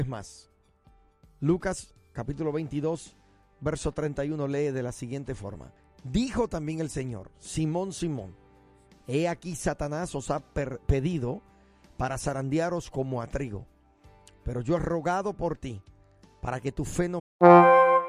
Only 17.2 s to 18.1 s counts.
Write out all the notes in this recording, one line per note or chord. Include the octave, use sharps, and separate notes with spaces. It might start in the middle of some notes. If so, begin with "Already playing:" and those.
F3 C5 G5 C6